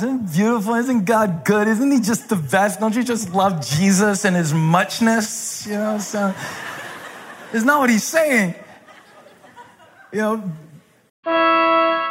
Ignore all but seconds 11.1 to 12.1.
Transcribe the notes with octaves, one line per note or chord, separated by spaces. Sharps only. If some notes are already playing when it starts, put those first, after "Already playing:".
E4 C#5 E5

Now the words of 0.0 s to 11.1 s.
Isn't beautiful? Isn't God good? Isn't He just the best? Don't you just love Jesus and His muchness? You know, so it's not what He's saying. You know,